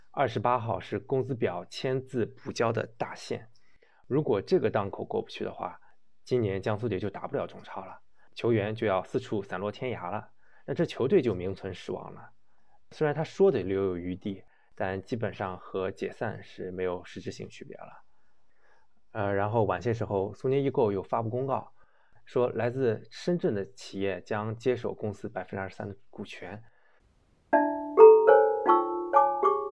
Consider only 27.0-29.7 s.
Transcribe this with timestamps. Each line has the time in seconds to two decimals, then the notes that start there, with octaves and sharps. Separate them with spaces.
27.53 D4 E4 D5 E5 A5
27.97 G4 A4 A#5
28.27 A#4 C5 C#5 G#5
28.66 D#4 F4 G5 A5 C#6 E6
29.13 C#5 G#5 A5 D6
29.43 G4 G#4 C#6 D6